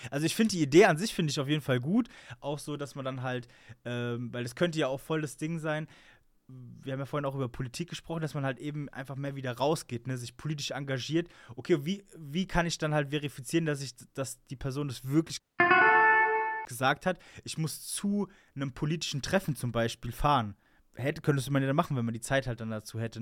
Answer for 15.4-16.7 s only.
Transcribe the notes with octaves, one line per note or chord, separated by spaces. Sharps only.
F4
F#4
A4